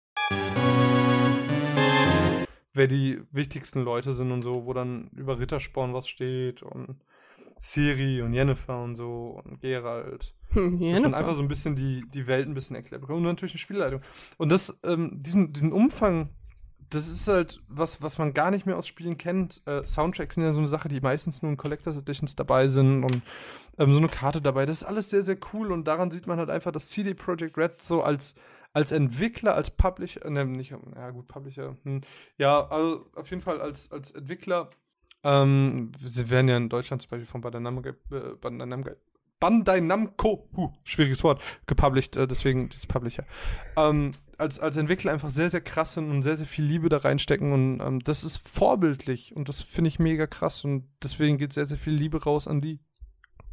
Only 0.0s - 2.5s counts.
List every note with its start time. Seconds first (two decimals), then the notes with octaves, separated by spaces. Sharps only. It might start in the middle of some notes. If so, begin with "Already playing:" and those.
0.17 G#5 D6
0.31 G2
0.56 B2 C#4
1.49 D3
1.77 C#3 C4 G#4 C5 A5
2.05 F2 D#3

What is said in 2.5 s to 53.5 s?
wer die wichtigsten Leute sind und so, wo dann über Rittersporn was steht und Siri und Jennifer und so und Geralt. Dass man einfach so ein bisschen die, die Welt ein bisschen erklärt bekommt. Und natürlich eine Spielleitung. Und das, ähm, diesen, diesen Umfang, das ist halt was, was man gar nicht mehr aus Spielen kennt. Äh, Soundtracks sind ja so eine Sache, die meistens nur in Collectors Editions dabei sind und ähm, so eine Karte dabei. Das ist alles sehr, sehr cool und daran sieht man halt einfach, dass CD Projekt Red so als als Entwickler, als Publisher, äh, nicht, ja gut, Publisher, hm, ja, also auf jeden Fall als, als Entwickler, ähm, sie werden ja in Deutschland zum Beispiel von Bandai Namco, äh, Bandai Namco, Bandai Namco, huh, schwieriges Wort, gepublished, äh, deswegen dieses Publisher. Ähm, als, als Entwickler einfach sehr, sehr krass sind und sehr, sehr viel Liebe da reinstecken und ähm, das ist vorbildlich und das finde ich mega krass und deswegen geht sehr, sehr viel Liebe raus an die.